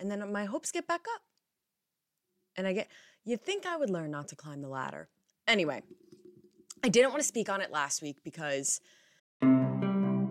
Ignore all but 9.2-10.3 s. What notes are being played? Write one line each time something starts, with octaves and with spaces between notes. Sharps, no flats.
C3
C2
G3
C2